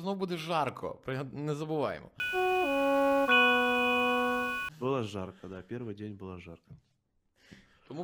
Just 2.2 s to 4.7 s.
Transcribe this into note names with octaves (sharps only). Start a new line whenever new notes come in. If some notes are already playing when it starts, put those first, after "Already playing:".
Already playing: F#6 D#7 F#7
F#4
C#4
B3 C#6 F#6 D#7 F#7